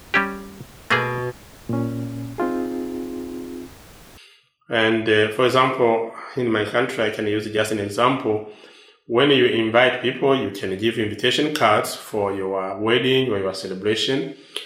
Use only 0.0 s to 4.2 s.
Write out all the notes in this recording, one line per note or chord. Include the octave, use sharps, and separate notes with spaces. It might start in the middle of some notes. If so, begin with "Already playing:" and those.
G3 C#4 G4
B2 A3 A#3 G#4
A#2 C#4
C4 D#4 F4 G#4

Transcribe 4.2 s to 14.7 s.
And uh, for example, in my country, I can use just an example. When you invite people, you can give invitation cards for your wedding or your celebration.